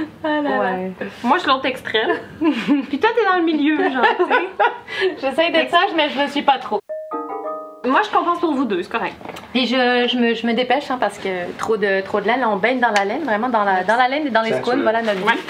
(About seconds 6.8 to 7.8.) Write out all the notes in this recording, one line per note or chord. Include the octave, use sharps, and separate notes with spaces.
D#5
D4 D#4 A#4 F5 A5 D#6
G#4 A4 B4 F5 G5 B5
D#5 D6 D#6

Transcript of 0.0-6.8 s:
Ouais. Moi je suis l'autre extrême. Puis toi t'es dans le milieu genre. tu sais. J'essaye d'être sage, mais je ne suis pas trop.